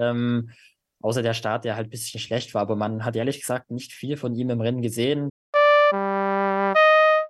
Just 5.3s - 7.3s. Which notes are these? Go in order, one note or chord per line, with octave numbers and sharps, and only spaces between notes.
D5
G3
D#5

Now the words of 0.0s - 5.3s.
Ähm, Außer der Start, der halt ein bisschen schlecht war. Aber man hat ehrlich gesagt nicht viel von ihm im Rennen gesehen.